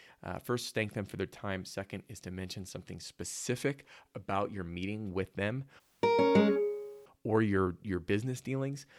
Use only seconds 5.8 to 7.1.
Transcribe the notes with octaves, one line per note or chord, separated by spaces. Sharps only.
A#4
C#4
G#3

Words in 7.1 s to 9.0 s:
or your your business dealings.